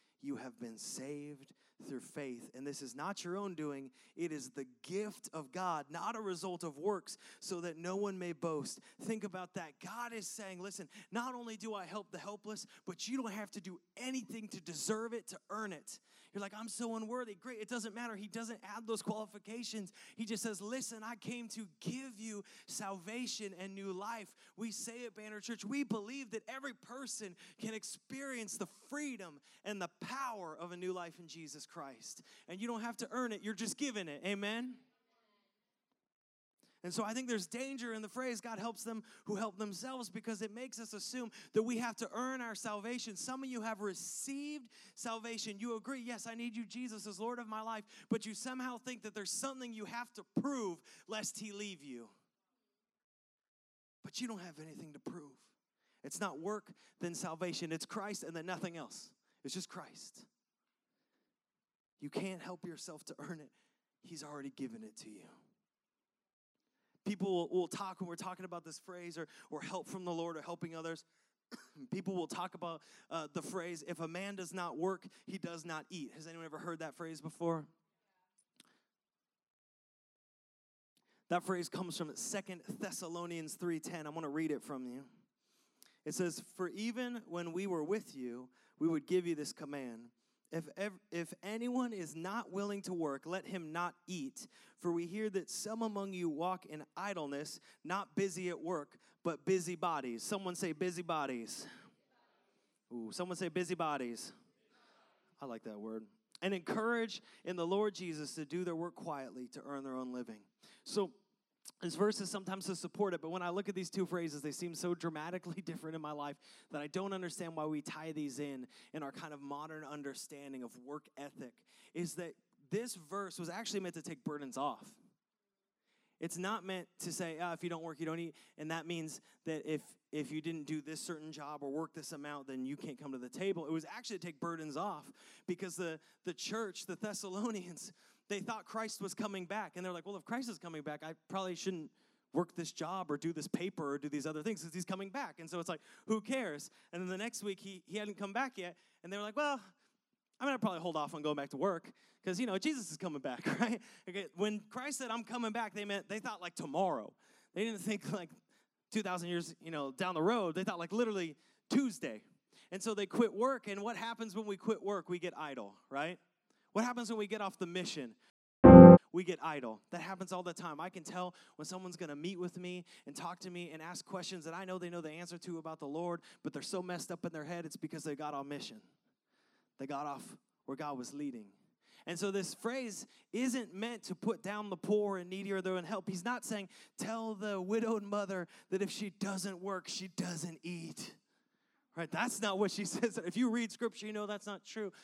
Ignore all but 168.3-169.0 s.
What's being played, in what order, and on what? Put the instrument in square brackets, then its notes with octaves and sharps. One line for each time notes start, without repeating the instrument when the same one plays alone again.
[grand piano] G2 F3 C4